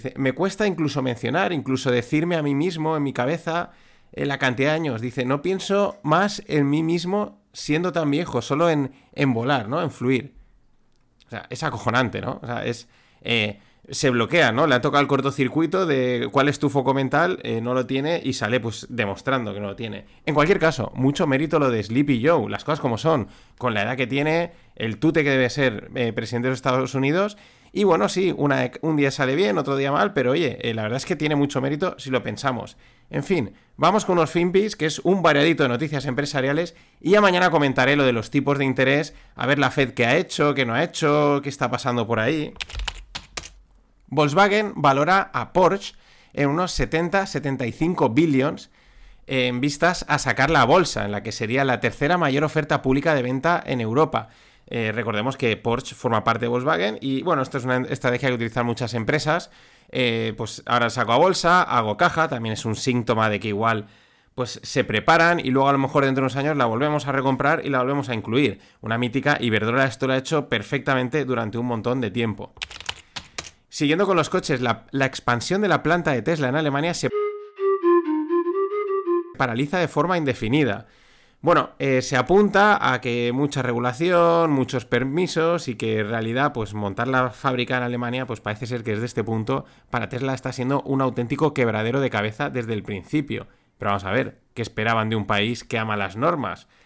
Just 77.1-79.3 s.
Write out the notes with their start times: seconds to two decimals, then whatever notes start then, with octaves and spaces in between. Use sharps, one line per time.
77.11 G#4
77.58 G4
77.81 F4
78.05 D#4
78.28 F4
78.44 F4
78.52 G4
78.70 G#4
78.87 G4
79.05 F4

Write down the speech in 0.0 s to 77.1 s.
Dice, me cuesta incluso mencionar, incluso decirme a mí mismo en mi cabeza eh, la cantidad de años. Dice, no pienso más en mí mismo siendo tan viejo, solo en, en volar, ¿no? En fluir. O sea, es acojonante, ¿no? O sea, es... Eh, se bloquea, ¿no? Le ha tocado el cortocircuito de cuál es tu foco mental, eh, no lo tiene y sale pues demostrando que no lo tiene. En cualquier caso, mucho mérito lo de Sleepy Joe, las cosas como son, con la edad que tiene, el tute que debe ser eh, presidente de los Estados Unidos. Y bueno, sí, un día sale bien, otro día mal, pero oye, la verdad es que tiene mucho mérito si lo pensamos. En fin, vamos con unos FinPix, que es un variadito de noticias empresariales, y ya mañana comentaré lo de los tipos de interés, a ver la Fed qué ha hecho, qué no ha hecho, qué está pasando por ahí. Volkswagen valora a Porsche en unos 70-75 billions en vistas a sacar la bolsa, en la que sería la tercera mayor oferta pública de venta en Europa. Eh, recordemos que Porsche forma parte de Volkswagen y bueno, esto es una estrategia que utilizan muchas empresas. Eh, pues ahora saco a bolsa, hago caja, también es un síntoma de que igual pues se preparan y luego a lo mejor dentro de unos años la volvemos a recomprar y la volvemos a incluir. Una mítica Iberdrola esto lo ha hecho perfectamente durante un montón de tiempo. Siguiendo con los coches, la, la expansión de la planta de Tesla en Alemania se